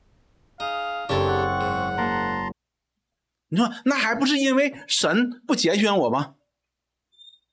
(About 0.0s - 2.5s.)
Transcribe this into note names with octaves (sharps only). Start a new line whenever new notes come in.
D#4 G#4 F5
F#1 C4 D4 G4 A4 C#6 G#6 A6
F#5
G#2
A#3 F#4 A5 A#5 C6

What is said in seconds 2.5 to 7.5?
你说那还不是因为神不拣选我吗？